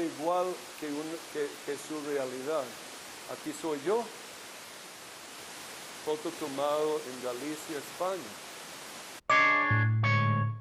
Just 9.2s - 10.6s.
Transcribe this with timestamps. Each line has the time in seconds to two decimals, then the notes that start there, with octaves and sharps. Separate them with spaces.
9.30 D4 G#4 C#5 D#5 D6
9.71 A2
10.03 D2 G#2 C#5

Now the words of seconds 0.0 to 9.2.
igual que, su realidad. Aquí soy yo, foto tomado en Galicia, España.